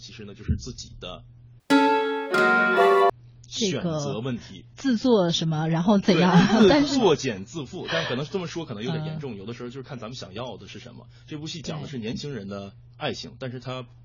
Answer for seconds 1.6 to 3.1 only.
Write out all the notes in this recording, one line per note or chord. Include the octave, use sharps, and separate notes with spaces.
C#4 A4
F#3 G#3 A#3 F#4 D#5 F6
G4 B4 D5 F5 A5 B5 C#6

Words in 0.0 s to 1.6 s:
其实呢，就是自己的